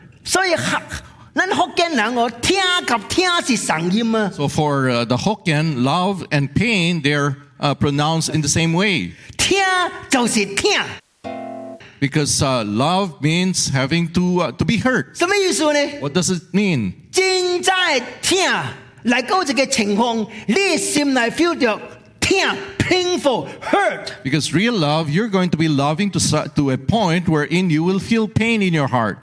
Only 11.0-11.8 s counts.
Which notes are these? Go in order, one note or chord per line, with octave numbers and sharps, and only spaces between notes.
A#2 A3 C4 B4 D#5 F5